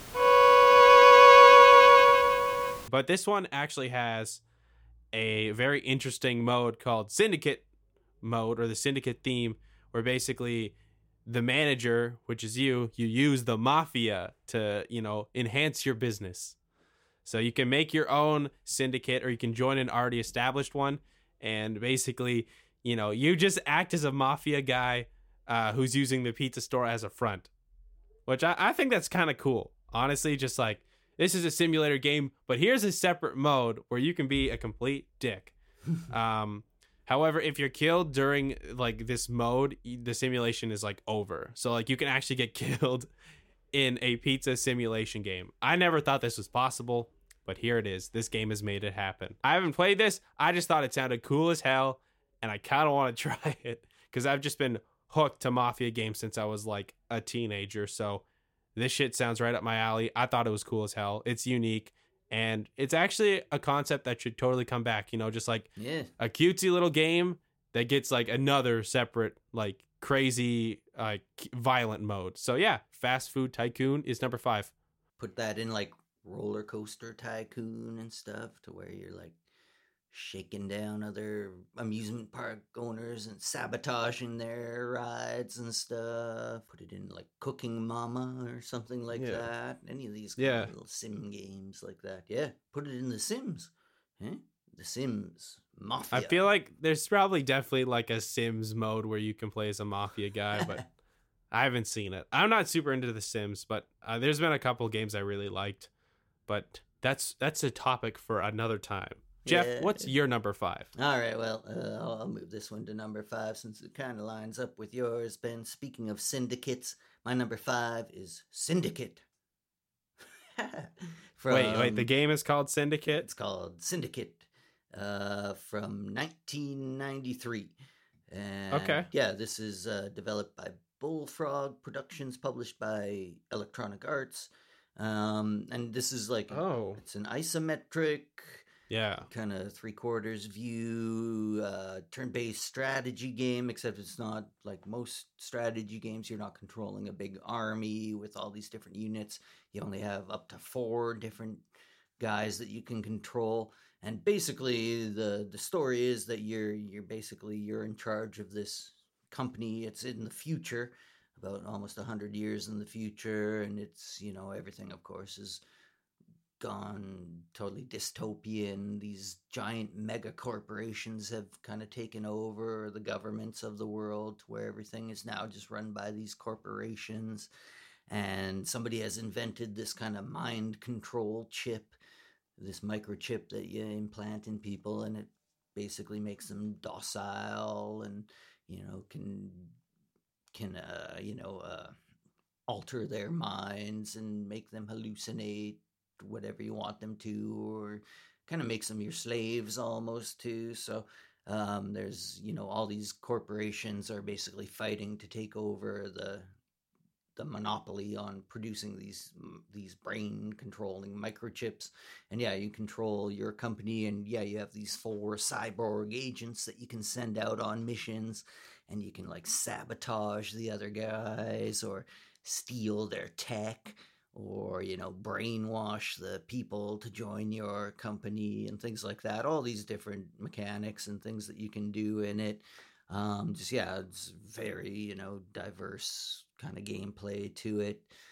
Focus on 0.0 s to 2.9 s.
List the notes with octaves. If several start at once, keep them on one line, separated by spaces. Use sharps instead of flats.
B4 C#5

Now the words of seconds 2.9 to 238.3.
But this one actually has a very interesting mode called Syndicate mode or the Syndicate theme, where basically the manager, which is you, you use the mafia to, you know, enhance your business. So you can make your own syndicate or you can join an already established one. And basically, you know, you just act as a mafia guy uh, who's using the pizza store as a front, which I, I think that's kind of cool, Honestly, just like this is a simulator game, but here's a separate mode where you can be a complete dick. um, however, if you're killed during like this mode, the simulation is like over. So like you can actually get killed in a pizza simulation game. I never thought this was possible, but here it is. This game has made it happen. I haven't played this. I just thought it sounded cool as hell, and I kind of want to try it because I've just been hooked to Mafia games since I was like a teenager. So this shit sounds right up my alley. I thought it was cool as hell. It's unique. And it's actually a concept that should totally come back, you know, just like Yeah. a cutesy little game that gets like another separate, like crazy, uh, violent mode. So yeah, Fast Food Tycoon is number five. Put that in like roller coaster tycoon and stuff to where you're like shaking down other amusement park owners and sabotaging their rides and stuff. Put it in like Cooking Mama or something like Yeah. that. Any of these Yeah. kind of little sim games like that. Yeah. Put it in The Sims. Huh? The Sims. Mafia. I feel like there's probably definitely like a Sims mode where you can play as a mafia guy, but I haven't seen it. I'm not super into the Sims, but uh, there's been a couple games I really liked. But that's that's a topic for another time. Jeff, Yeah. what's your number five? All right, well, uh, I'll, I'll move this one to number five since it kind of lines up with yours, Ben. Speaking of syndicates, my number five is Syndicate. From, wait, wait. The game is called Syndicate. It's called Syndicate uh, from 1993. And Okay. Yeah, this is uh, developed by Bullfrog Productions, published by Electronic Arts. Um, and this is like, Oh, it's an isometric yeah. kind of three quarters view, uh, turn based strategy game, except it's not like most strategy games. You're not controlling a big army with all these different units. You only have up to four different guys that you can control. And basically, the the story is that you're you're basically you're in charge of this company. It's in the future, about almost a hundred years in the future, and it's you know everything. Of course, is gone totally dystopian. These giant mega corporations have kind of taken over the governments of the world, to where everything is now just run by these corporations. And somebody has invented this kind of mind control chip, this microchip that you implant in people, and it basically makes them docile and you know can can uh, you know uh, alter their minds and make them hallucinate whatever you want them to or kind of makes them your slaves almost too. So um, there's you know all these corporations are basically fighting to take over the the monopoly on producing these these brain controlling microchips. And yeah you control your company and yeah you have these four cyborg agents that you can send out on missions and you can like sabotage the other guys or steal their tech or you know brainwash the people to join your company and things like that. All these different mechanics and things that you can do in it. Um just yeah it's very you know diverse kind of gameplay to it.